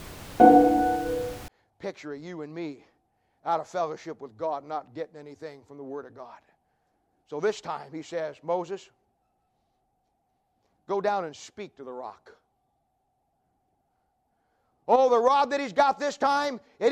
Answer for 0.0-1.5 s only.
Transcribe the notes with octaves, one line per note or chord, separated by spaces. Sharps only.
D4 E4 A#4 B4 F#5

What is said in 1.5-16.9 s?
Picture of you and me out of fellowship with God, not getting anything from the Word of God. So this time he says, Moses, go down and speak to the rock. Oh, the rod that he's got this time, it